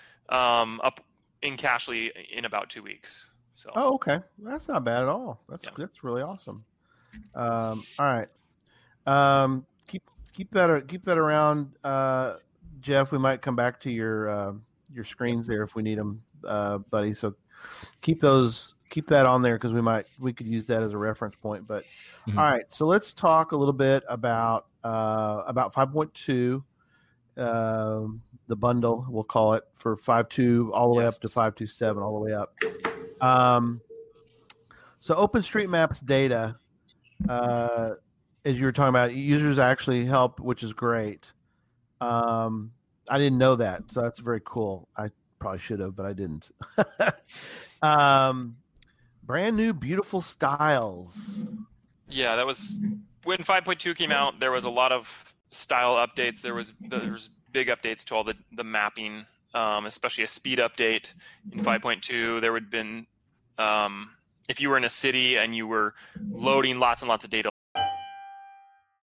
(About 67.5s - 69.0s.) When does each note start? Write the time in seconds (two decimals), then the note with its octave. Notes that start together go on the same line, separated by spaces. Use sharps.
67.75 G5 F#7